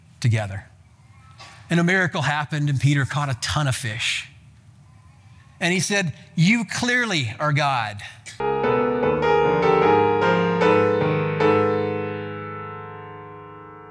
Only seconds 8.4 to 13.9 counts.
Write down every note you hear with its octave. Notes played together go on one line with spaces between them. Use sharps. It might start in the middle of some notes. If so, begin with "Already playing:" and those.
Already playing: C#2 G#4 A#4
B2 A4 B4
D#2 A4 B4
G#4 A#4
D3 F3
G4 A4
G#2 G#4 A#4
F3 A#4 C5
G#2 A4 B4
D#3
G#2 A4 B4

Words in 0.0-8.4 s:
together. And a miracle happened, and Peter caught a ton of fish. And he said, You clearly are God.